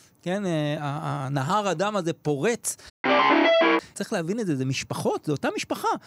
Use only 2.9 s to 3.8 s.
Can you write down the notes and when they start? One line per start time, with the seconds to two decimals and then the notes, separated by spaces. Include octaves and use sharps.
3.05 C3 D5
3.19 C#3 C6
3.31 D4 E4
3.45 E5
3.62 E4 A#4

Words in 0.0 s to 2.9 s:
כן, אה, הנהר הדם הזה פורץ.